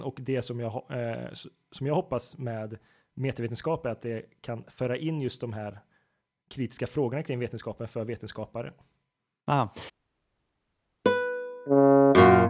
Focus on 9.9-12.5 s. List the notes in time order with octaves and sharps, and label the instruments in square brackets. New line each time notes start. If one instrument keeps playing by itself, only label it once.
[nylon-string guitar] B4
[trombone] C#3
[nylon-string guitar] F#2 A#2 [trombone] F#4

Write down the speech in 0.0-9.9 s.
och det som jag, eh, som jag hoppas med metavetenskap är att det kan föra in just de här kritiska frågorna kring vetenskapen för vetenskapare. Aha.